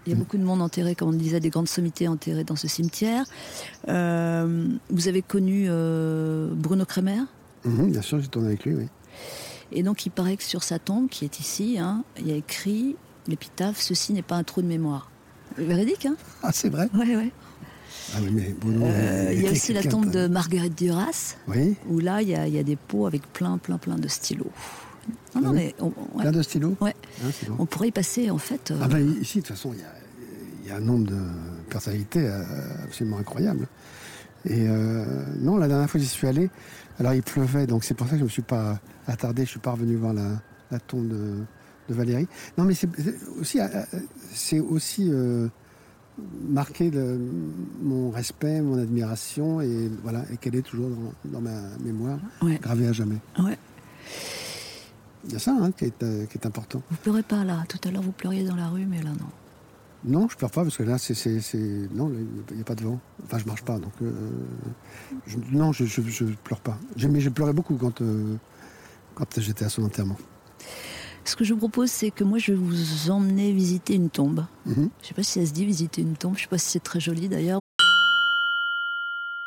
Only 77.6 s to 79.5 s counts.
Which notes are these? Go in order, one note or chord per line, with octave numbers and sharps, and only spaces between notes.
F6 F#7 G7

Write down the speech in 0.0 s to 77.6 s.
il y a beaucoup de monde enterré, comme on le disait, des grandes sommités enterrées dans ce cimetière. Euh, vous avez connu euh, Bruno Kremer? Mhm, bien sûr, j'ai tourné avec lui, oui. et donc il paraît que sur sa tombe, qui est ici, hein, il y a écrit l'épitaphe "Ceci n'est pas un trou de mémoire". Véridique, hein? Ah, c'est vrai? Ouais, ouais. Ah oui, mais Bruno, Euh, il y a aussi la tombe de Marguerite Duras, Oui, où là il y a, il y a des pots avec plein, plein, plein de stylos. Non, non, Ah oui mais on, ouais, plein de stylos. Ouais. Bon. on pourrait y passer en fait. euh, Ah ben ici, de toute façon, il y a, il y a un nombre de personnalités euh, absolument incroyable. Et euh, non, la dernière fois que j'y suis allé, alors il pleuvait, donc c'est pour ça que je me suis pas attardé, je suis pas revenu voir la, la tombe de, de Valérie. Non, mais c'est aussi, c'est aussi euh, marqué le- mon respect, mon admiration, et voilà, et qu'elle est toujours dans, dans ma mémoire, Ouais. gravée à jamais. ouais. Il y a ça hein, qui, est, euh, qui est important. Vous pleurez pas là. Tout à l'heure vous pleuriez dans la rue, mais là non. Non, je pleure pas parce que là, c'est, non, il n'y a pas de vent. Enfin, je marche pas, donc euh, je- non, je, je, je pleure pas. Mais j'ai pleuré beaucoup quand euh, quand j'étais à son enterrement. Ce que je vous propose, c'est que moi je vais vous emmener visiter une tombe. Mhm. Je sais pas si ça se dit visiter une tombe. Je sais pas si c'est très joli d'ailleurs.